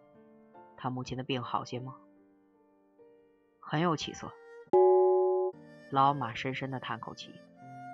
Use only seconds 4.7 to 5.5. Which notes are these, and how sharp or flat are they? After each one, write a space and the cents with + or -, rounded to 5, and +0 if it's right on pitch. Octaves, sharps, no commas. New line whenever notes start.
F#4 +0 C#5 +45 G#5 +0